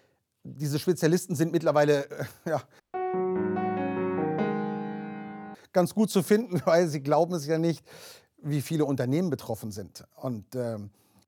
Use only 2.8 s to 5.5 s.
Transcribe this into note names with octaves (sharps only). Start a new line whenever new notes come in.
F#4
F#3
G#2
F#4
C#4
F#3
D#3
G#3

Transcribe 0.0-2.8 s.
Diese Spezialisten sind mittlerweile äh, ja,